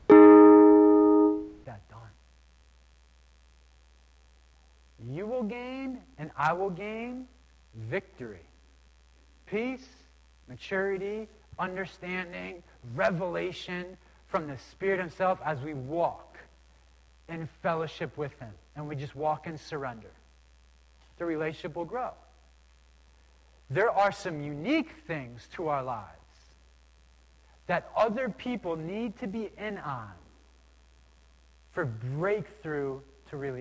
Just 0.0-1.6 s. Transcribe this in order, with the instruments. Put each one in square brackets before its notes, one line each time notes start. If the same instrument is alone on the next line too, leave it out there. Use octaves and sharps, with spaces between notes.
[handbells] D#4 G#4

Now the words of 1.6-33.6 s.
that done. You will gain, and I will gain victory, peace, maturity, understanding, revelation from the Spirit Himself as we walk in fellowship with Him and we just walk in surrender. The relationship will grow. There are some unique things to our lives that other people need to be in on for breakthrough to really